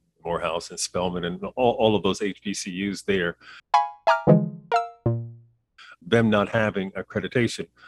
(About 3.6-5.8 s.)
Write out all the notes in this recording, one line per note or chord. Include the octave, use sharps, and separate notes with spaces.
F5 G#5 B5 C#6
E5 G#5 A#5 D6 F6
D3 E3 F3 G#3
A#4 F5 E6
A#2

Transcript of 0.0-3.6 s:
Morehouse, and Spelman, and all, all of those HBCUs there,